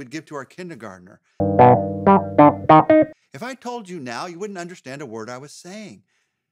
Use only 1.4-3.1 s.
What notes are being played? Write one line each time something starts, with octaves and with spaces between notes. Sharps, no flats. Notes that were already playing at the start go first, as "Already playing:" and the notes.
Already playing: G2 D#3
B2 B3
G3
D3 D4
D#3 D#4
D#4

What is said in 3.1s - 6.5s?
If I told you now, you wouldn't understand a word I was saying.